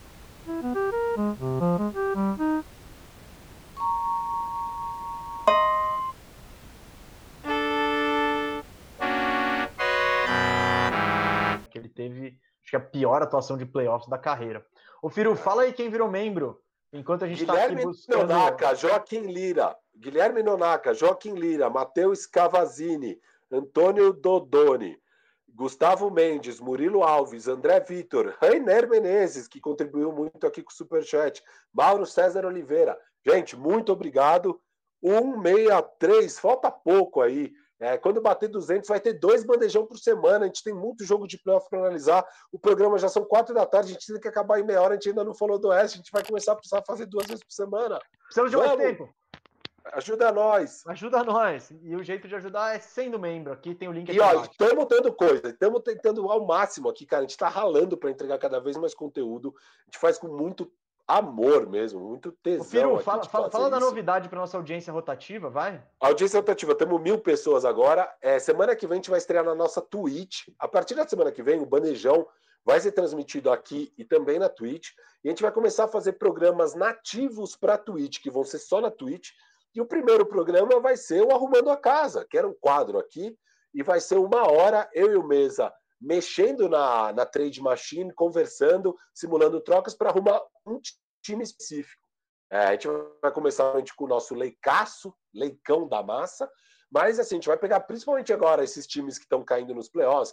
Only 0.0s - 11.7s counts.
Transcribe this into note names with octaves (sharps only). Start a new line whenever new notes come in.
E4
B3
G4
A#4
G#3
C3
F3
G#3
G4
G3
D#4
A#5 C#6
D#5 C6
D4 A4
A#3 C#4 D4 F#4
F#4 B4 C#5 D#5 C6
F#2 B2 B5 G6 A6
G#2 E3 G3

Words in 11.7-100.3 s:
Que ele teve, acho que a pior atuação de playoffs da carreira. Ô, Firu, fala aí quem virou membro, enquanto a gente está aqui buscando... Nonaca, Joaquim Lira, Guilherme Nonaca, Joaquim Lira, Matheus Cavazini, Antônio Dodoni, Gustavo Mendes, Murilo Alves, André Vitor, Rainer Menezes, que contribuiu muito aqui com o Superchat, Mauro César Oliveira. Gente, muito obrigado. 163, falta pouco aí. É, quando bater 200, vai ter dois bandejão por semana. A gente tem muito jogo de playoff para analisar. O programa já são quatro da tarde, a gente tem que acabar em meia hora. A gente ainda não falou do Oeste, a gente vai começar a precisar fazer duas vezes por semana. Precisamos de mais tempo. Ajuda nós. Ajuda nós. E o jeito de ajudar é sendo membro. Aqui tem o link aqui. E ó, estamos dando coisa, estamos tentando ao máximo aqui, cara. A gente está ralando para entregar cada vez mais conteúdo. A gente faz com muito amor mesmo, muito tesão. Firu, fala, fala, fala da novidade para nossa audiência rotativa, vai. audiência rotativa, temos mil pessoas agora. É, semana que vem a gente vai estrear na nossa Twitch. A partir da semana que vem, o Bandejão vai ser transmitido aqui e também na Twitch. E a gente vai começar a fazer programas nativos para Twitch, que vão ser só na Twitch. E o primeiro programa vai ser o Arrumando a Casa, que era um quadro aqui, e vai ser uma hora, eu e o Mesa mexendo na, na trade machine, conversando, simulando trocas para arrumar um time específico. É, a gente vai começar com o nosso leicaço, leicão da massa, mas assim, a gente vai pegar principalmente agora esses times que estão caindo nos playoffs,